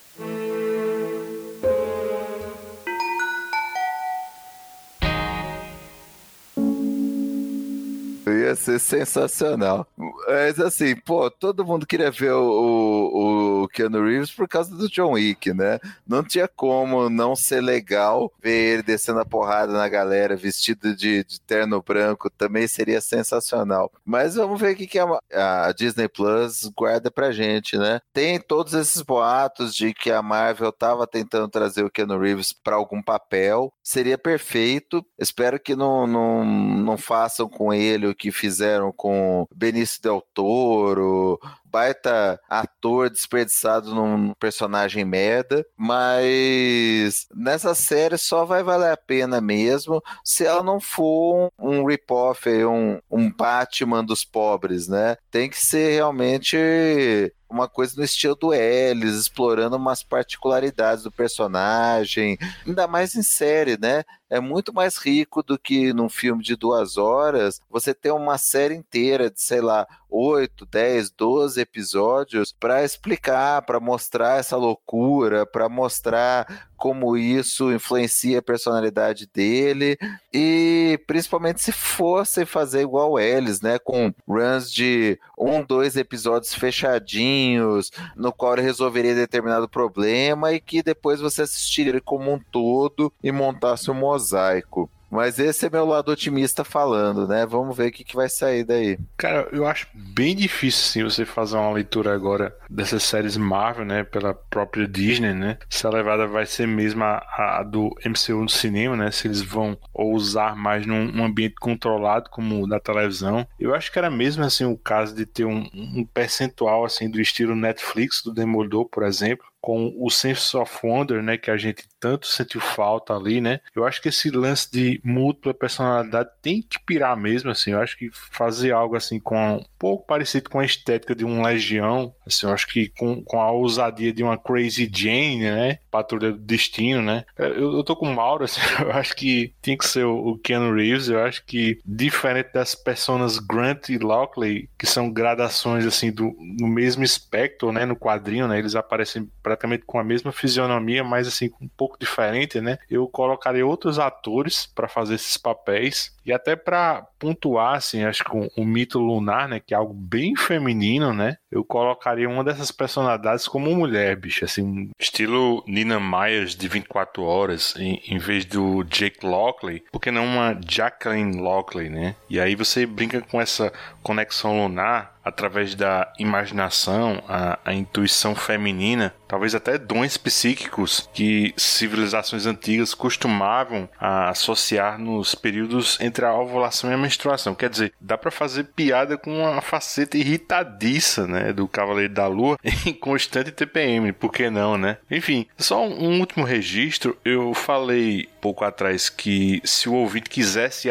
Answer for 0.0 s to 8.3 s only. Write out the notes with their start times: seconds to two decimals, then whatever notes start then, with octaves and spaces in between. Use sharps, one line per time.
0.17 E3 A3
1.63 G#3 A3 C5
2.87 F4
3.00 A#5
3.20 F#6
3.53 A5
3.75 F#5
5.03 D#3 F#3 G#3 D#4
6.57 A3 C#4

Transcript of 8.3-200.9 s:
Ia ser sensacional. Mas assim, pô, todo mundo queria ver o, o, o Keanu Reeves por causa do John Wick, né? Não tinha como não ser legal ver ele descendo a porrada na galera vestido de, de terno branco. Também seria sensacional. Mas vamos ver o que, que a, a Disney Plus guarda pra gente, né? Tem todos esses boatos de que a Marvel estava tentando trazer o Keanu Reeves para algum papel. Seria perfeito. Espero que não, não, não façam com ele o que fizeram com Benício Del Toro, baita ator desperdiçado num personagem merda, mas nessa série só vai valer a pena mesmo se ela não for um, um rip-off, um, um Batman dos pobres, né? Tem que ser realmente uma coisa no estilo do Ellis, explorando umas particularidades do personagem, ainda mais em série, né? É muito mais rico do que num filme de duas horas você ter uma série inteira de, sei lá, 8, 10, 12 episódios para explicar, para mostrar essa loucura, para mostrar como isso influencia a personalidade dele e principalmente se fosse fazer igual eles, né, com runs de um, dois episódios fechadinhos, no qual ele resolveria determinado problema e que depois você assistiria como um todo e montasse um mosaico. Mas esse é meu lado otimista falando, né? Vamos ver o que, que vai sair daí. Cara, eu acho bem difícil sim você fazer uma leitura agora dessas séries Marvel, né? Pela própria Disney, né? Se a levada vai ser mesmo a, a do MCU no cinema, né? Se eles vão usar mais num, num, ambiente controlado como o da televisão. Eu acho que era mesmo assim o caso de ter um, um percentual assim do estilo Netflix do Demolidor, por exemplo, com o Sense of Wonder, né, que a gente tanto sentiu falta ali, né? Eu acho que esse lance de múltipla personalidade tem que pirar mesmo, assim. Eu acho que fazer algo assim com um pouco parecido com a estética de um Legião, assim, eu acho que com, com a ousadia de uma Crazy Jane, né? Patrulha do Destino, né? Eu, eu tô com o Mauro, assim, eu acho que tinha que ser o, o Keanu Reeves, eu acho que diferente das personas Grant e Lockley, que são gradações assim do mesmo espectro, né, no quadrinho, né? Eles aparecem praticamente com a mesma fisionomia, mas assim um pouco diferente, né? Eu colocaria outros atores para fazer esses papéis e até para pontuar, assim, acho que o, o, mito lunar, né, que é algo bem feminino, né? Eu colocaria uma dessas personalidades como mulher, bicho, assim, estilo Nina Myers de 24 horas, em, em vez do Jake Lockley, porque não uma Jacqueline Lockley, né? E aí você brinca com essa conexão lunar através da imaginação, a, a, intuição feminina, talvez até dons psíquicos que civilizações antigas costumavam associar nos períodos entre a ovulação e a menstruação. Quer dizer, dá para fazer piada com uma faceta irritadiça, né, do Cavaleiro da Lua em constante TPM, por que não, né? Enfim, só um último registro, eu falei pouco atrás que se o ouvinte quisesse ir